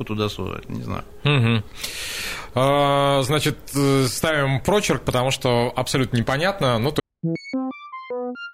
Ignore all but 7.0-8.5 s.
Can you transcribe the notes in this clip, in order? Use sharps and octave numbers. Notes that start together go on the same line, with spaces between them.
E3
C#7
C4
D6
C6
B3
F6